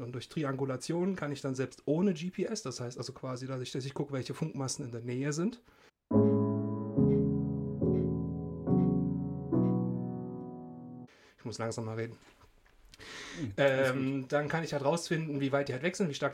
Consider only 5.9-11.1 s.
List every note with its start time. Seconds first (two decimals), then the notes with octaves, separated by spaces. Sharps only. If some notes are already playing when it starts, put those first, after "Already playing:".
6.11 A2 G#3 C#4 G#4
6.96 E2 C#3 G#3
7.81 E2 B2 A3 C#4 F#4
8.66 E2 C#3 F#3 B3
9.52 B2 F#3 B3 E4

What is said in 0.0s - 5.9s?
Und durch Triangulation kann ich dann selbst ohne GPS, das heißt also quasi, dass ich, dass ich gucke, welche Funkmasten in der Nähe sind.